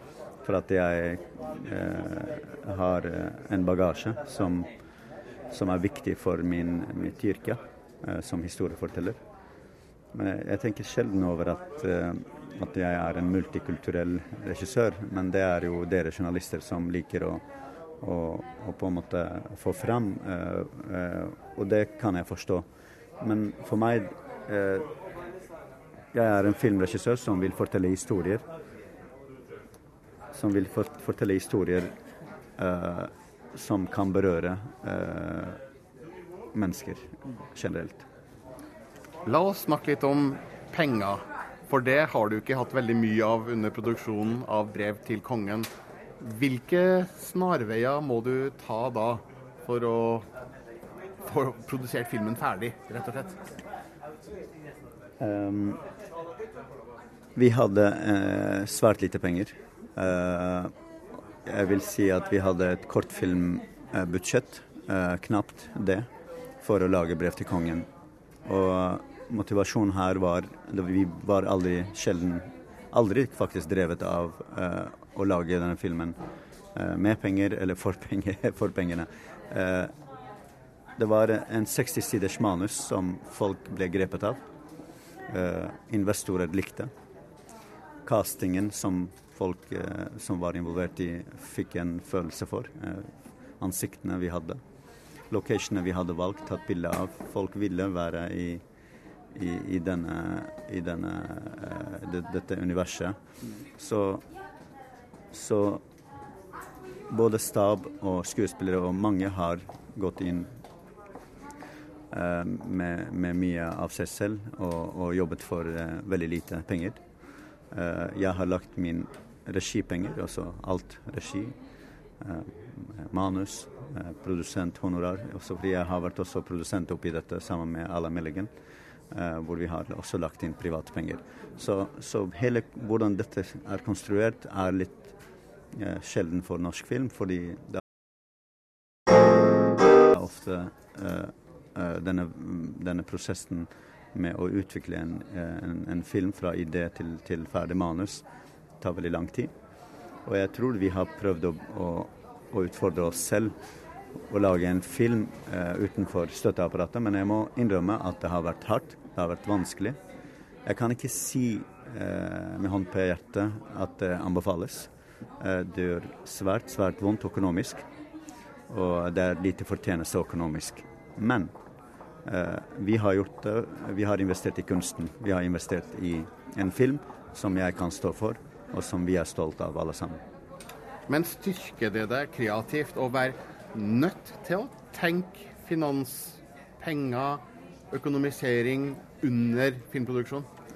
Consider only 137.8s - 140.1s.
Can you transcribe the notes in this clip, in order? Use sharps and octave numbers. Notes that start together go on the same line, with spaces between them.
C2 A2 F3 G#3 A#5
D3 D#3 G3 B3